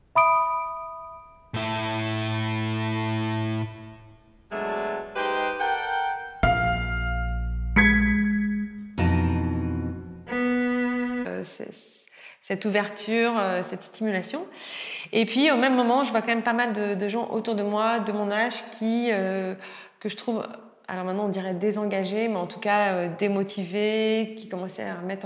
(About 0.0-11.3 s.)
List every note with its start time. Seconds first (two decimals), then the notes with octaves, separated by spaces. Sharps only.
0.15 E5 B5 D#6 D7
1.54 A2 E4
4.52 B2 F#3 G#3 A3 D4
5.16 G#3 D#4 G4 B4 C5 G5
5.60 A4 A#4 F#5 G5
6.43 A#1 F5
7.76 G#3 G#6 B6 C#7
8.98 F2 B2 E3 D#4 A5
10.29 B3